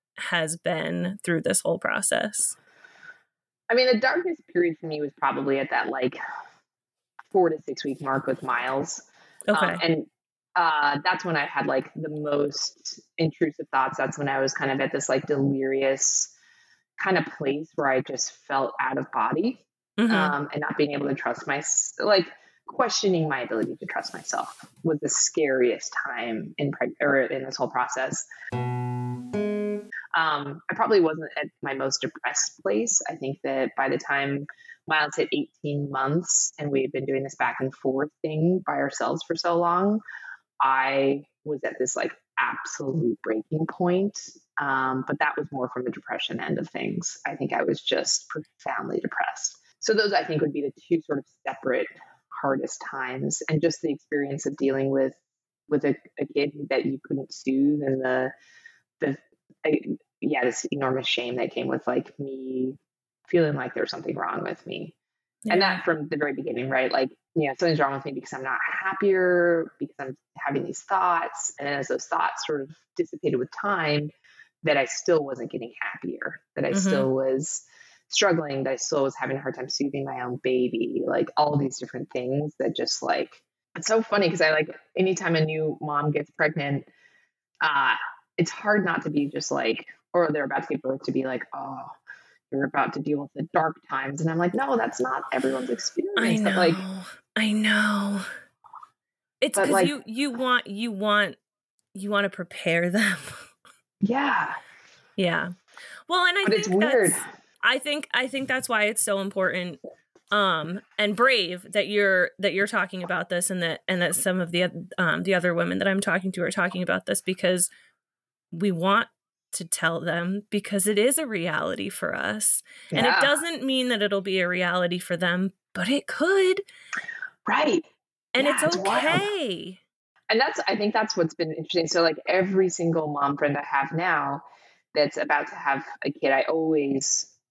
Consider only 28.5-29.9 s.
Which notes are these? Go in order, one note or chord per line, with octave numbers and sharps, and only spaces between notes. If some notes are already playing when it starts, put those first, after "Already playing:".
B2
G#3